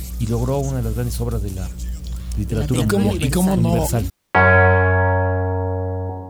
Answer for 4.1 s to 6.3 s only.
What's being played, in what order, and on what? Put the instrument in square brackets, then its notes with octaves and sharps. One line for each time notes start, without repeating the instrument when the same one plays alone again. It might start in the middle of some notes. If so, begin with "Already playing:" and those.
[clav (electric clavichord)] F#2 C#4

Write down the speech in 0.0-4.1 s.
y logró una de las grandes obras de la literatura ¿Y cómo, y cómo no, universal.